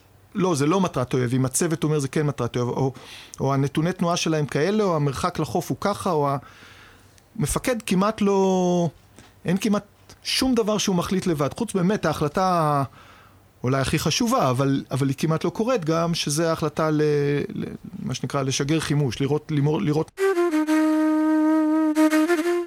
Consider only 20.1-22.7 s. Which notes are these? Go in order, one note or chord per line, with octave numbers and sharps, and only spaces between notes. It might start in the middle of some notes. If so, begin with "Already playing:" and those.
G4
F4
D#4
D#4
D#4
D#4
F4
D#4
F4